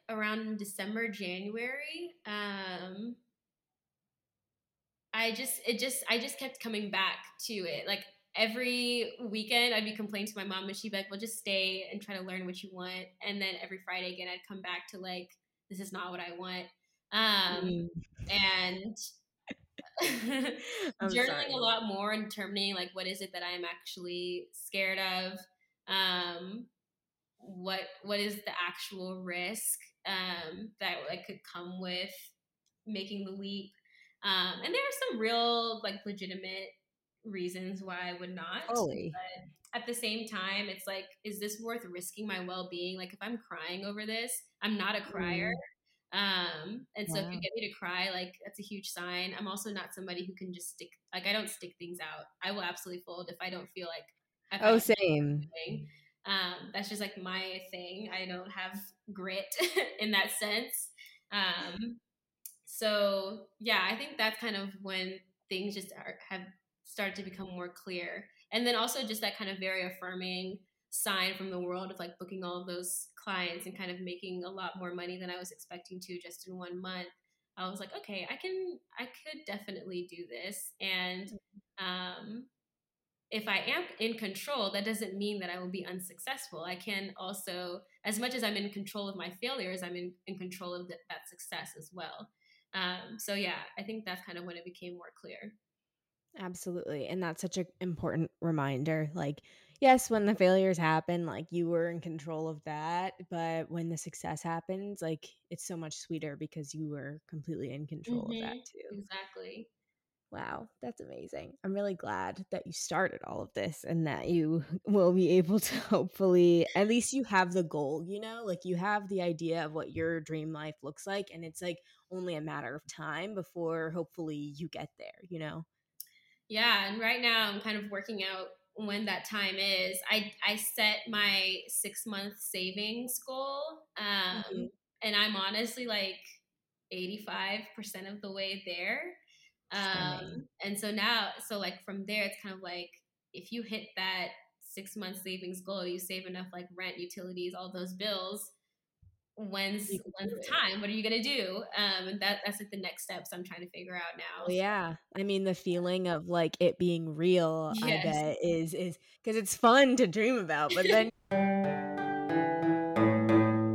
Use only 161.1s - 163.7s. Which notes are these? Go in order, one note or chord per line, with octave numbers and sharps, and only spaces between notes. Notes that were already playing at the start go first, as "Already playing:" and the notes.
G3
D3
G4
E3
E3
A2
A2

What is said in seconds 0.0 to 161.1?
around december january um i just it just i just kept coming back to it like every weekend I'd be complaining to my mom and she'd be like, well, just stay and try to learn what you want. And then every Friday again, I'd come back to like, this is not what I want. Um, mm. And journaling sorry. a lot more and determining like, what is it that I'm actually scared of? Um, what, what is the actual risk, um, that like could come with making the leap? Um, and there are some real like legitimate reasons why I would not. Totally. But at the same time, it's like, is this worth risking my well being? Like, if I'm crying over this, I'm not a crier. Mm. Um, and so wow. if you get me to cry, like that's a huge sign. I'm also not somebody who can just stick, like, I don't stick things out. I will absolutely fold if I don't feel like. Oh, same. Um, that's just like my thing. I don't have grit in that sense. Um, so yeah, I think that's kind of when things just are, have start to become more clear. And then also just that kind of very affirming sign from the world of like booking all of those clients and kind of making a lot more money than I was expecting to just in one month. I was like, okay, I can, I could definitely do this. And um, if I am in control, that doesn't mean that I will be unsuccessful. I can also, as much as I'm in control of my failures, I'm in, in control of the, that success as well. Um, so yeah, I think that's kind of when it became more clear. Absolutely. And that's such an important reminder. Like, yes, when the failures happen, like you were in control of that. But when the success happens, like it's so much sweeter because you were completely in control mm-hmm. of that mm-hmm. too. Exactly. Wow, that's amazing. I'm really glad that you started all of this and that you will be able to hopefully, at least you have the goal, you know, like you have the idea of what your dream life looks like. And it's like only a matter of time before hopefully you get there, you know? Yeah, and right now I'm kind of working out when that time is. I I set my six month savings goal, um, mm-hmm. and I'm honestly like 85 percent of the way there. Um, and so now, so like from there, it's kind of like if you hit that six month savings goal, you save enough like rent, utilities, all those bills when's when's the time? What are you gonna do? Um and that that's like the next steps i'm trying to figure out now. Well, yeah. I mean the feeling of like it being real yes. i bet is is because it's fun to dream about but then